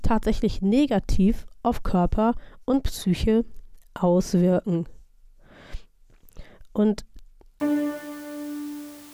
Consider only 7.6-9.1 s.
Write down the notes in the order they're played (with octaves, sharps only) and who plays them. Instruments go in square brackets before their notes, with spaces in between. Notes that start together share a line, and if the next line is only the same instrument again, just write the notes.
[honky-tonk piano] D4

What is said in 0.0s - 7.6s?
tatsächlich negativ auf Körper und Psyche auswirken. Und